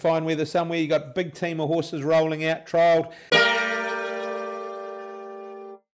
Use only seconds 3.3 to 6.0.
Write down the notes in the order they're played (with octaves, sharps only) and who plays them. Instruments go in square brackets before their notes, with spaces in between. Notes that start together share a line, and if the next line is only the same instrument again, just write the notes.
[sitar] G3 A3 A#4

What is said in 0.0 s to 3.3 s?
fine weather somewhere. You've got big team of horses rolling out, trialled